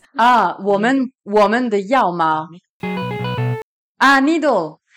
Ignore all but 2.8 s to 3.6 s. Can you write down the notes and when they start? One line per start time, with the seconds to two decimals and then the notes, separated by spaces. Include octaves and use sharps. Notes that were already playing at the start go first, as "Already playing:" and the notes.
2.83 F#3 G#4
2.97 B1 B4
3.11 G#4
3.19 B1
3.24 B4
3.37 B2 A4